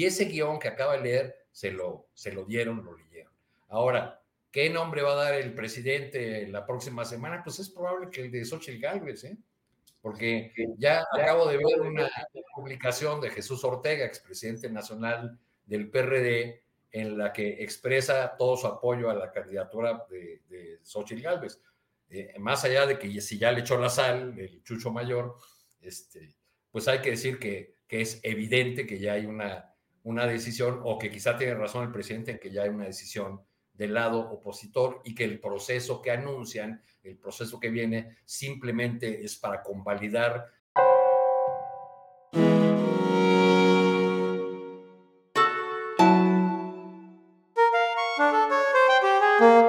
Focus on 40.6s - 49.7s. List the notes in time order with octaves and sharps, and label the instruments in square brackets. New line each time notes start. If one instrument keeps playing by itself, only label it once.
[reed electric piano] C5 C#5 F#5 G5 B5
[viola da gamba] E3 G#3 B3
F#3 C#4 A#4
[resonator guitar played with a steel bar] F#4 A4
[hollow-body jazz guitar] F#3 E4 [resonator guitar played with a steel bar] A5
[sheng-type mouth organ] A#4
F5
C#6
D4
A4
C#5
C5
G5
G4
G#4
A#3